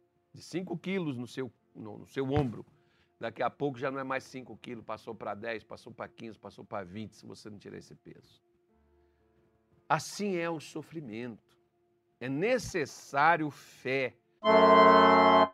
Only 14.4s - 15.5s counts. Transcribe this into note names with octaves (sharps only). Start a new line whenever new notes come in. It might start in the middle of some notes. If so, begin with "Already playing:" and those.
F#2 A3 C6